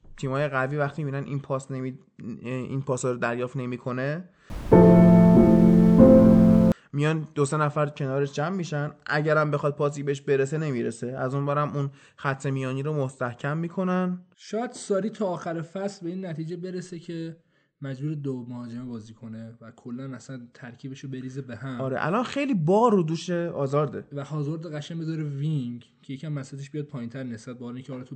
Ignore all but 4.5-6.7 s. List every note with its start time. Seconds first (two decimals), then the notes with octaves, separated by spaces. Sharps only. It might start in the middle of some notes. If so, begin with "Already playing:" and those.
4.72 A2 F3 A3 A4
5.35 A2 F3
5.98 A2 F3 C4 C5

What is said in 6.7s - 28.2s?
میان دو سه نفر کنارش جمع میشن. اگرم بخواد پاسی بهش برسه نمی‌رسه. از اون ورم اون خط میانی رو مستحکم می‌کنن. شاید ساری تا آخر فصل به این نتیجه برسه که مجبور دو مهاجم بازی کنه و کلا اصلا ترکیبش رو بریزه به هم. آره الان خیلی بار رو دوش هازارده. و هازارد قشنگ بذاره wing که یکم وسطش بیاد پایینتر نسبت به اینکه حالا تو